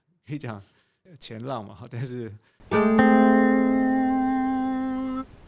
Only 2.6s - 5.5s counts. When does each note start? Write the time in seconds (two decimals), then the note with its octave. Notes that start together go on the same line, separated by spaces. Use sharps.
2.71 G#3 A3 G4
2.99 C4